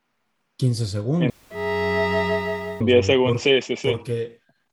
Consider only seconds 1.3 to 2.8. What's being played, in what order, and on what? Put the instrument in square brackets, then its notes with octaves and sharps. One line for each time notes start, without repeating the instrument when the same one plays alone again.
[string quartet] F#2 G#4 E5 A#5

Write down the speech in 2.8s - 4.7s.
En 10 segundos, sí, sí, sí. Porque,